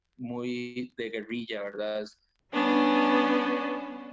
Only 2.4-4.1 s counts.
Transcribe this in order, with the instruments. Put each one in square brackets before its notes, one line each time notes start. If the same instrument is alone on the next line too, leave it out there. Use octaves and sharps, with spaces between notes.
[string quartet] G3 B3 C#4 D4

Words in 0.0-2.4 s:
muy de guerrilla, ¿verdad? Es